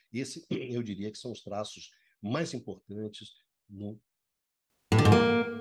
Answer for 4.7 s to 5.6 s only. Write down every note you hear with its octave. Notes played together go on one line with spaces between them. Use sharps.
A2
D3
G#2
A#3